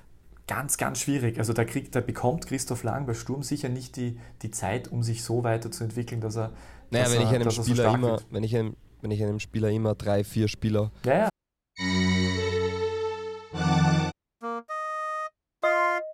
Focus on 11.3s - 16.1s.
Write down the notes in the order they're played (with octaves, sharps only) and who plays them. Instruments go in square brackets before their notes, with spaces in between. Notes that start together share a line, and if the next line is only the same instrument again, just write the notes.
[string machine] F#2 B5 A#6 C#7
A4
F2 D#3 F#5 A5 D6 F#6
[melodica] A#3
D#5
[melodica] F4 C6 [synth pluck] D#5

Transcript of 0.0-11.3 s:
ganz, ganz schwierig. Also da, kriegt, da bekommt Christoph Lang bei Sturm sicher nicht die, die Zeit, um sich so weiterzuentwickeln, dass er. Naja, dass wenn ich er, einem dass er so Spieler stark immer, wird. wenn ich einem, wenn ich einem Spieler immer drei, vier Spieler Ja, ja.